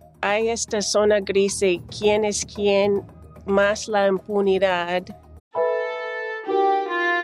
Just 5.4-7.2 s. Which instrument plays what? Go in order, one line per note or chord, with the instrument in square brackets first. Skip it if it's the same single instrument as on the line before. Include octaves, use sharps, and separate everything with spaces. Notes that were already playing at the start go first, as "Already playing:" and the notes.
[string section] A4 [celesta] B4 E5 G#5 B5
[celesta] D#4 F#4 A#4 [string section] G4
[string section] F4